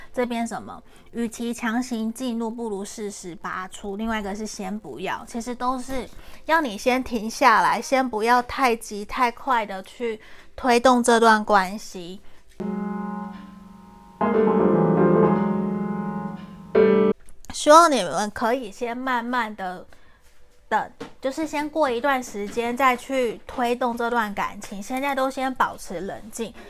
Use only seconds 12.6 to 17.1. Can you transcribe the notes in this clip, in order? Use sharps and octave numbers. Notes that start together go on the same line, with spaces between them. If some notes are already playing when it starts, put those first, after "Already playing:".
Already playing: F#3 G#3
G#3 A#3
G3 A3
F#3 G#3
F3 G3
E3 F#3
F3 G3
A3
F#3 G#3
G3 A3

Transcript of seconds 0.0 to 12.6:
这边什么？与其强行进入，不如适时拔出。另外一个是先不要，其实都是要你先停下来，先不要太急太快的去推动这段关系。